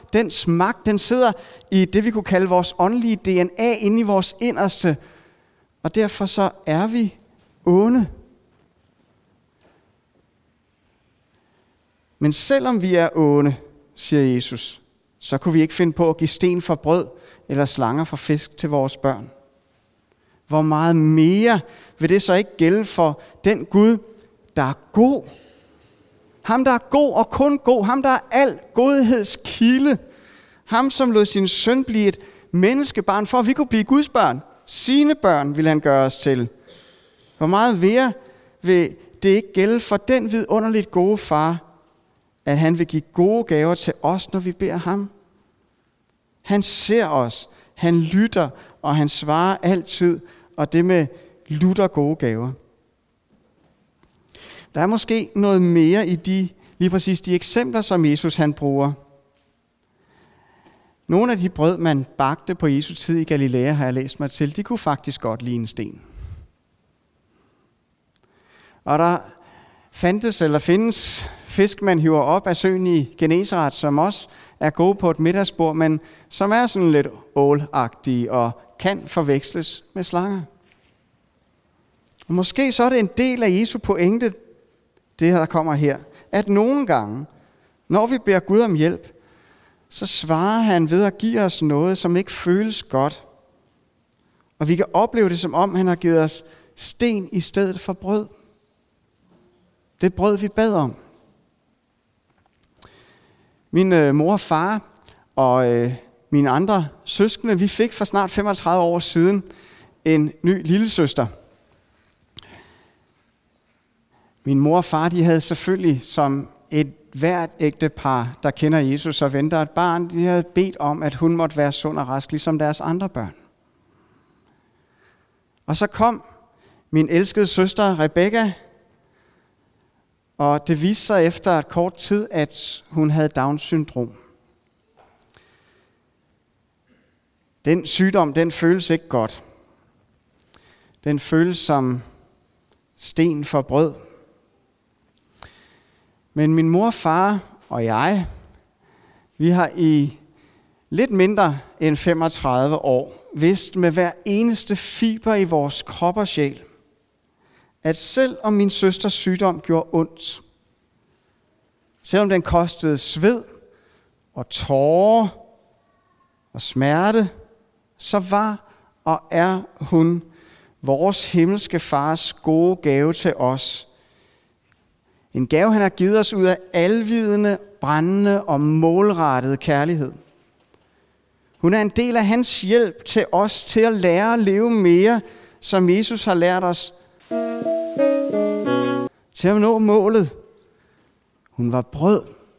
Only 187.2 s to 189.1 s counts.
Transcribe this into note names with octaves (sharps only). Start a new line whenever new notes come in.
A#3 E4
E4
C#4 D#4
G#3 D4
B2 C#4